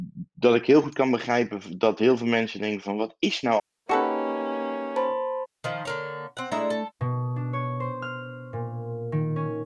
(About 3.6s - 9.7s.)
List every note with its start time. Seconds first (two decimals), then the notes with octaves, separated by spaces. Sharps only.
3.89 A#3 C#4 D#4 F#4 G4 A4 B4
4.96 C5 A5 B5
5.64 D#3 F3
5.85 D3 A#3 C#5
6.37 C4 F#5
6.52 G#3 A3 D4 E4 E5 A#5
6.70 A4
7.01 B2
7.36 D4
7.53 C#5
7.80 C5
8.02 F6
8.53 A#2
9.12 D#3
9.36 C#4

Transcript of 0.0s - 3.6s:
dat ik heel goed kan begrijpen dat heel veel mensen denken van wat is nou